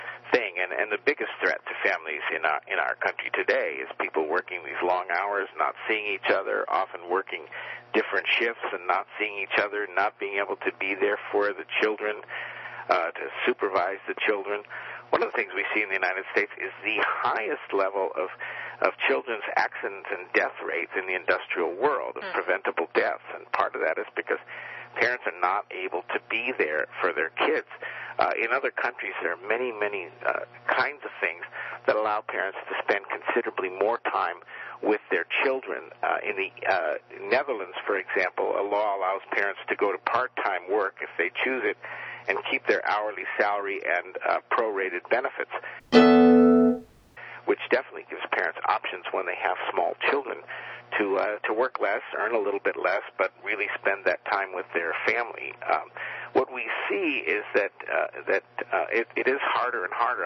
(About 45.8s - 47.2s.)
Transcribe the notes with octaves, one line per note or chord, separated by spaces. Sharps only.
E2 B3 A4 E5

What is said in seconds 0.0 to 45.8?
thing. And, and the biggest threat to families in our, in our country today is people working these long hours, not seeing each other, often working different shifts and not seeing each other, not being able to be there for the children, uh, to supervise the children. One of the things we see in the United States is the highest level of of children's accidents and death rates in the industrial world of mm. preventable deaths, and part of that is because parents are not able to be there for their kids. Uh, in other countries, there are many, many uh, kinds of things that allow parents to spend considerably more time with their children. Uh, in the uh, Netherlands, for example, a law allows parents to go to part-time work if they choose it and keep their hourly salary and uh, prorated benefits,